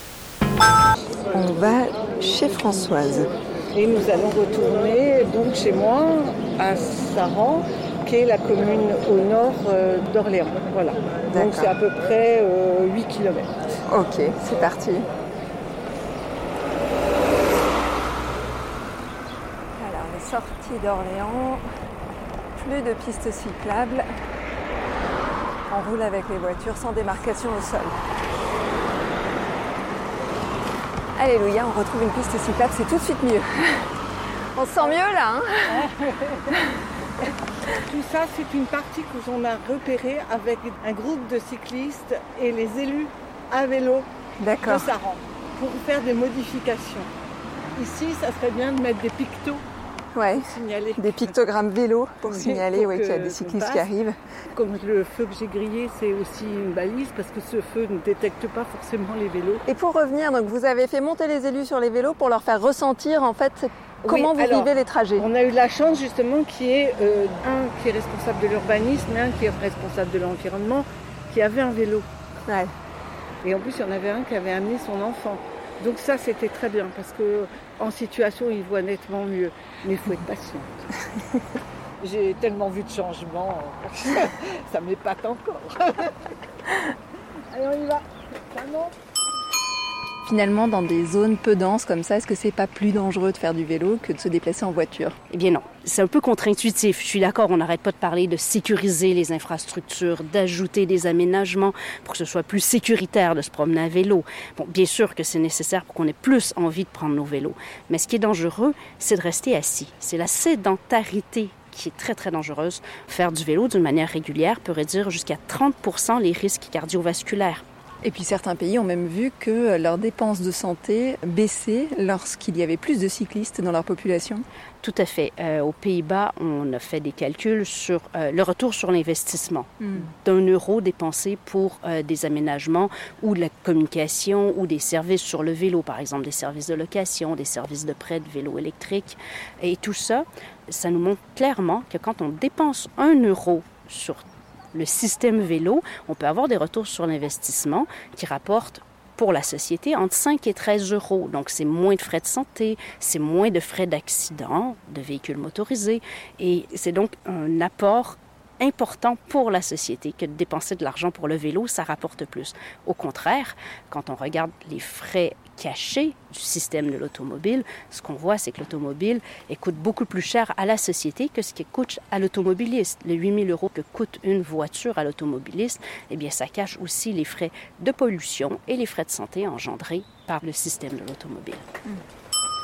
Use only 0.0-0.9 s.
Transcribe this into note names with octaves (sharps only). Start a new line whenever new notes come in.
F#1 G#3
A#1 A2 E3 A5 E6 G6
A#1 F2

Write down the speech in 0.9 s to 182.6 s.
On va chez Françoise. Et nous allons retourner donc chez moi, à Saran, qui est la commune au nord euh, d'Orléans. Voilà. Donc c'est à peu près 8 euh, km. Ok, c'est parti. Alors, les sorties d'Orléans, plus de pistes cyclables. On roule avec les voitures sans démarcation au sol. Alléluia, on retrouve une piste cyclable, c'est tout de suite mieux. On se sent mieux là. Hein tout ça, c'est une partie que l'on a repérée avec un groupe de cyclistes et les élus à vélo de Saran pour faire des modifications. Ici, ça serait bien de mettre des pictos Ouais, des pictogrammes vélo pour signaler qu'il y a des cyclistes qui arrivent. Comme le feu que j'ai grillé, c'est aussi une balise parce que ce feu ne détecte pas forcément les vélos. Et pour revenir, donc vous avez fait monter les élus sur les vélos pour leur faire ressentir en fait comment vous vivez les trajets. On a eu la chance justement qu'il y ait euh, un qui est responsable de l'urbanisme et un qui est responsable de l'environnement qui avait un vélo. Ouais. Et en plus, il y en avait un qui avait amené son enfant. Donc ça, c'était très bien parce que en situation, il voit nettement mieux. Mais il faut être patient. J'ai tellement vu de changements, ça m'épate encore. Allez, on y va. Ça Finalement, dans des zones peu denses comme ça, est-ce que c'est pas plus dangereux de faire du vélo que de se déplacer en voiture? Eh bien non. C'est un peu contre-intuitif. Je suis d'accord, on n'arrête pas de parler de sécuriser les infrastructures, d'ajouter des aménagements pour que ce soit plus sécuritaire de se promener à vélo. Bon, bien sûr que c'est nécessaire pour qu'on ait plus envie de prendre nos vélos. Mais ce qui est dangereux, c'est de rester assis. C'est la sédentarité qui est très très dangereuse. Faire du vélo d'une manière régulière peut réduire jusqu'à 30 les risques cardiovasculaires. Et puis certains pays ont même vu que leurs dépenses de santé baissaient lorsqu'il y avait plus de cyclistes dans leur population. Tout à fait. Euh, aux Pays-Bas, on a fait des calculs sur euh, le retour sur l'investissement hmm. d'un euro dépensé pour euh, des aménagements ou de la communication ou des services sur le vélo, par exemple des services de location, des services de prêt de vélo électrique. Et tout ça, ça nous montre clairement que quand on dépense un euro sur le système vélo, on peut avoir des retours sur l'investissement qui rapportent pour la société entre 5 et 13 euros. Donc, c'est moins de frais de santé, c'est moins de frais d'accident de véhicules motorisés et c'est donc un apport important pour la société que de dépenser de l'argent pour le vélo, ça rapporte plus. Au contraire, quand on regarde les frais cachés du système de l'automobile, ce qu'on voit, c'est que l'automobile coûte beaucoup plus cher à la société que ce qui coûte à l'automobiliste. Les 8000 euros que coûte une voiture à l'automobiliste, eh bien, ça cache aussi les frais de pollution et les frais de santé engendrés par le système de l'automobile.